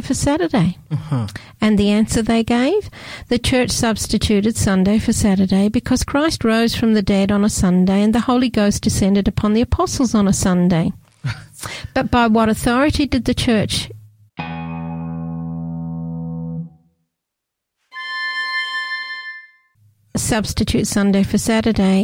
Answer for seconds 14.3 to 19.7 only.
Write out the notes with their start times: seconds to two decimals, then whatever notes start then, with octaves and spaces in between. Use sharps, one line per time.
14.39 E2 G#5
17.95 C6 A6